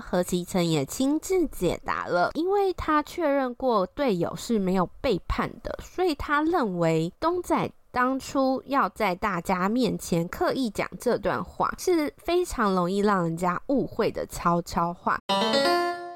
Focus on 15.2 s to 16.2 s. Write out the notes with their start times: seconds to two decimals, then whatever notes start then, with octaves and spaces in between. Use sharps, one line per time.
15.29 G3
15.41 A3
15.53 C#4
15.65 F4